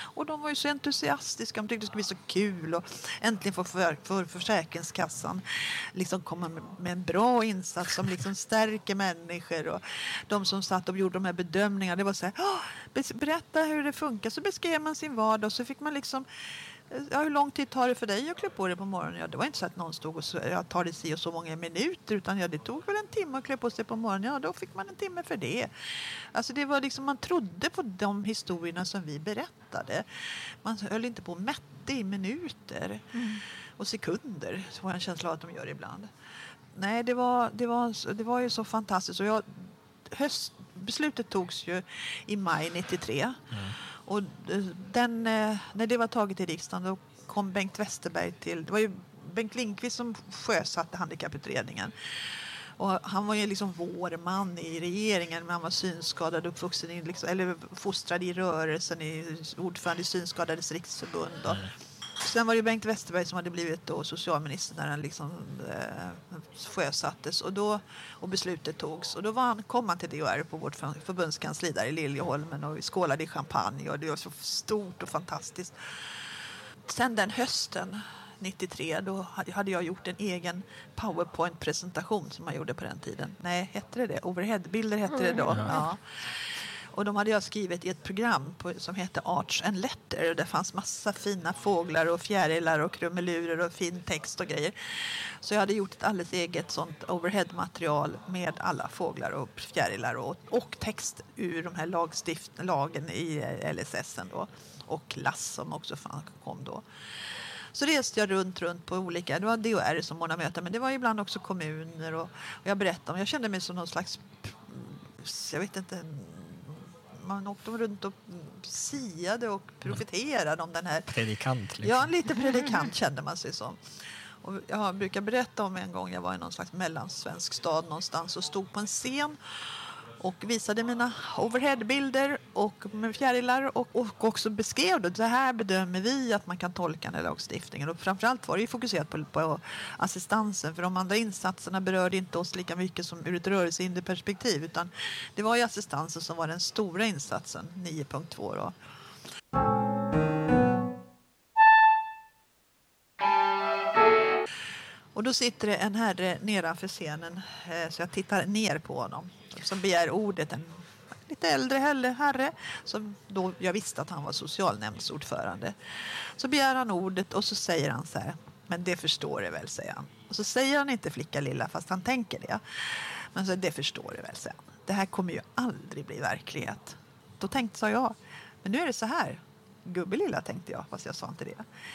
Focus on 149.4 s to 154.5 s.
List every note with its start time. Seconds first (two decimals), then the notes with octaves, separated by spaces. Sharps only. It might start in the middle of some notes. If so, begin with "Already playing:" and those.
149.53 A#2 G#3 C4 C#4 A4
150.12 D#3 E4
150.48 A#2 F#3 B3
151.56 A5
153.21 G3 G#5 A5 B5
153.60 E5
153.95 F#4 G#4 A4 A5 D6 E6 G#6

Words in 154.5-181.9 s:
Och då sitter det en herre nedanför scenen, eh, så jag tittar ner på honom, som begär ordet, en lite äldre herre som då jag visste att han var socialnämndsordförande. Så begär han ordet och så säger han så här, men det förstår du väl, säger han. Och så säger han inte flicka lilla fast han tänker det. Men så det förstår du väl, säger han. Det här kommer ju aldrig bli verklighet. Då tänkte sa jag, men nu är det så här, gubbe lilla tänkte jag, fast jag sa inte det.